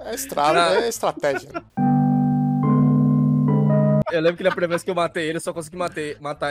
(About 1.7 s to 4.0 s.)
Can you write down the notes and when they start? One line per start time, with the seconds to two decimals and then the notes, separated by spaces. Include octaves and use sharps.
1.77 D3 G3 B3 G5
2.63 D3 G#3 B3 C6
3.48 D3 G#3 C4 B5
3.70 D#5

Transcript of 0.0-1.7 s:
É, estrada, é estratégia. né?